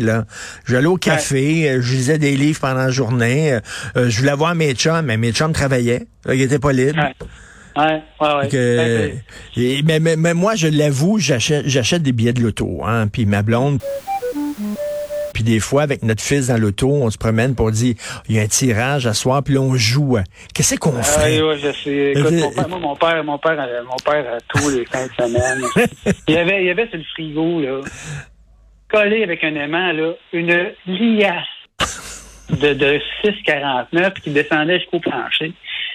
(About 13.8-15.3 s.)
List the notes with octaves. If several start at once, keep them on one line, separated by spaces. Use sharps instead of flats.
C#5
G5
B4
D4
G#3
D5
D5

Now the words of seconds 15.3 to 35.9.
puis des fois, avec notre fils dans l'auto, on se promène pour dire, il y a un tirage à soir, puis là, on joue. Qu'est-ce qu'on fait? Oui, je sais. Écoute, mon père, moi, mon père, mon père, euh, mon père, euh, tous les fins de semaine, il y avait, il y avait sur le frigo, là, collé avec un aimant, là, une liasse de, de 6,49 qui descendait jusqu'au plancher.